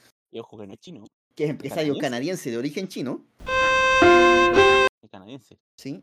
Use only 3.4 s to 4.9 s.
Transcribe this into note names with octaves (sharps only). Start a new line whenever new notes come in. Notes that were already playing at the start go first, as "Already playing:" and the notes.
C5
F4
G4 C5